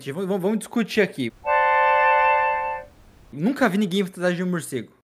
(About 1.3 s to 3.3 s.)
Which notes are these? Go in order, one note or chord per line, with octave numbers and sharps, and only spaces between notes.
C5 D5 F#5 A5